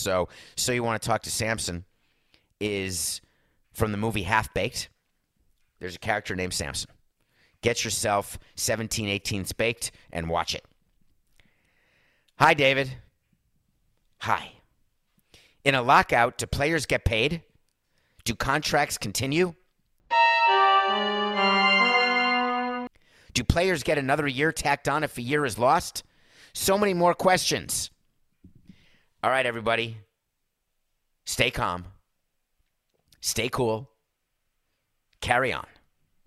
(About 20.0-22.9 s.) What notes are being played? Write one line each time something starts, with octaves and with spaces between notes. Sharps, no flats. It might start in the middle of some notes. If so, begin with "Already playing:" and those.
E5 A#5
G4 D5
G#3
G3 C6 F6
B3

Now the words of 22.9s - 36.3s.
Do players get another year tacked on if a year is lost? So many more questions. All right, everybody. Stay calm. Stay cool. Carry on.